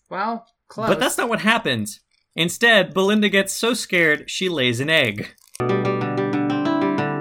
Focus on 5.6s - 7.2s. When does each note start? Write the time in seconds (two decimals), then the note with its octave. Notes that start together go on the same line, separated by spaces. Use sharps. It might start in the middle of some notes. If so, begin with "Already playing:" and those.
Already playing: B2 A3 D4
5.69 G3
5.85 G3
6.01 D3
6.17 G3
6.33 D3
6.50 C4
6.65 E4
6.81 G3
6.98 D3